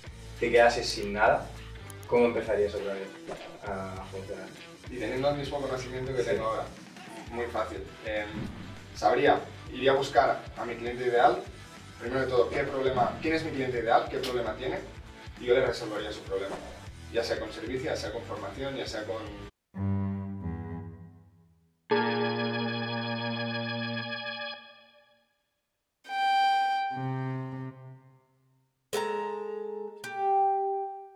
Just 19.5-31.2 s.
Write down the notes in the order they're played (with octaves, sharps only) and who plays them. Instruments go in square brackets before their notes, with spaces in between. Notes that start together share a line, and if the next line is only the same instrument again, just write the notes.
[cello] G2
E2
[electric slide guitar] A#2 [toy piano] D#4 G#4 A5 [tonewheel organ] D5 G#5 G#6
[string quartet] G5
C3
[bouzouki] G#3 A4 F5 A#5
G4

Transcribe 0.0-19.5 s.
te quedases sin nada, ¿cómo empezarías otra vez a funcionar? Y teniendo el mismo conocimiento que tengo ahora, muy fácil. Em, sabría, iría a buscar a mi cliente ideal, primero de todo, qué problema, quién es mi cliente ideal, qué problema tiene, y yo le resolvería su problema. Ya sea con servicio, ya sea con formación, ya sea con...